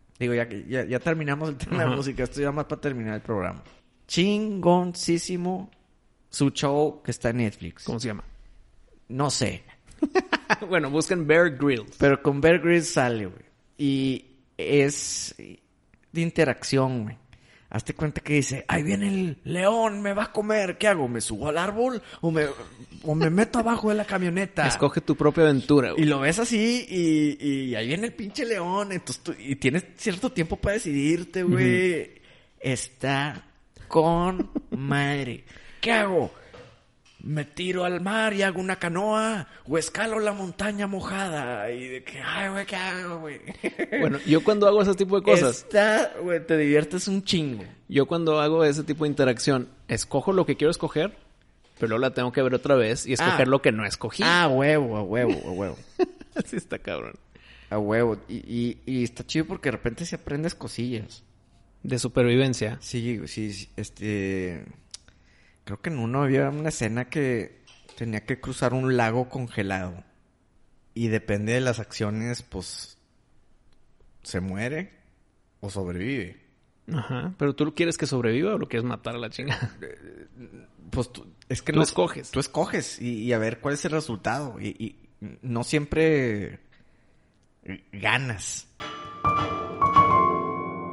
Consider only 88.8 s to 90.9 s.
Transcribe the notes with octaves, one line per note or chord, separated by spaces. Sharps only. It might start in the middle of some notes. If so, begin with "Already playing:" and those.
Already playing: D6
D6
D6
C#6
C#6
C6